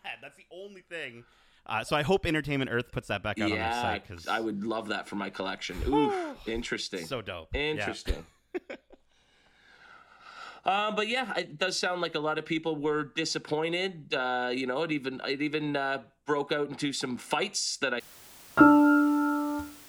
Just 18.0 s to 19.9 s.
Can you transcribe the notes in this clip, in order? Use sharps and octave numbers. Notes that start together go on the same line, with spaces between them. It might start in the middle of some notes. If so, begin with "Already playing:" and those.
D4 E6 F6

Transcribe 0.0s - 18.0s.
That's the only thing. Uh, so I hope Entertainment Earth puts that back out on their site because I would love that for my collection. Ooh, interesting. so dope. Yeah. Uh, but yeah, it does sound like a lot of people were disappointed. Uh, you know, it even it even uh, broke out into some fights that I